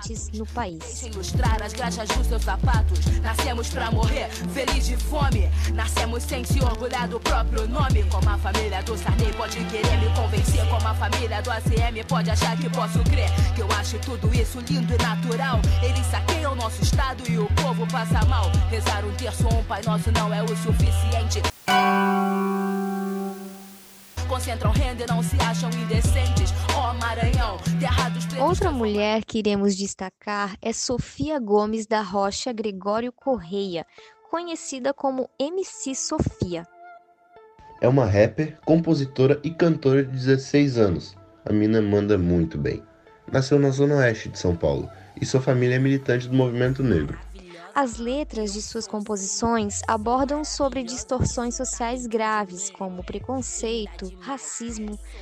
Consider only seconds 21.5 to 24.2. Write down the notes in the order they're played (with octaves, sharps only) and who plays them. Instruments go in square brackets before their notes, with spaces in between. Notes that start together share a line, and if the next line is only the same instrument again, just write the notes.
[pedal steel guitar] G3 [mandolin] F#4 B5 C#6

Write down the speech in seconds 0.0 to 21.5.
no país. Ilustrar as graxas dos seus sapatos. Nascemos pra morrer, feliz de fome. Nascemos sem se orgulhar do próprio nome. Como a família do Sarney pode querer me convencer. Como a família do ACM pode achar que posso crer. Que eu acho tudo isso lindo e natural. Eles saqueiam nosso estado e o povo passa mal. Rezar um terço ou um Pai Nosso não é o suficiente.